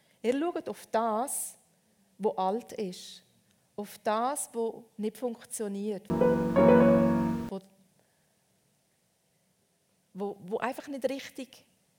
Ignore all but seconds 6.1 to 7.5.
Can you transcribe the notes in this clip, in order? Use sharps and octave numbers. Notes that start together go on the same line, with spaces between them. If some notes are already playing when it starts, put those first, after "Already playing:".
Already playing: F#2 E3 A#3
B4
F#2 E3 A#3 C#5
B4
C#5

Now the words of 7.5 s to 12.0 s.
wo, wo, wo einfach nicht richtig